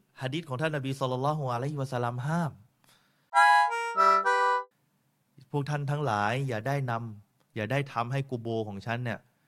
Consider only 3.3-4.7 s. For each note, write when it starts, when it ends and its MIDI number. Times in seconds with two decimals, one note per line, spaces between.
3.35 3.64 77
3.35 3.64 80
3.35 3.64 83
3.70 3.92 70
3.97 4.16 55
3.97 4.16 76
3.97 4.16 88
4.25 4.57 67
4.25 4.57 71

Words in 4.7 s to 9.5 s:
พวกท่านทั้งหลายอย่าได้นำอย่าได้ทำให้กูโบของฉันเนี่ย